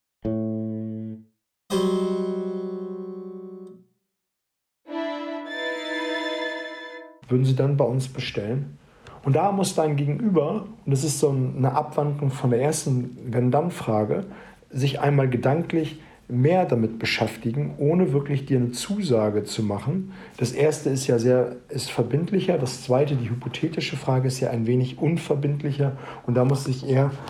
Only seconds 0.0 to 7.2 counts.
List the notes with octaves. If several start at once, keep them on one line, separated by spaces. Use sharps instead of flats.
A2
F#3 G3 C5 D#5
D4 E4 E5
D#4 E4 B4 A6 C7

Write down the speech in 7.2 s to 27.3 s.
Würden Sie dann bei uns bestellen? Und da muss dein Gegenüber, und das ist so eine Abwandlung von der ersten Wenn-Dann-Frage, sich einmal gedanklich mehr damit beschäftigen, ohne wirklich dir eine Zusage zu machen. Das erste ist ja sehr ist verbindlicher, das zweite, die hypothetische Frage, ist ja ein wenig unverbindlicher und da muss sich eher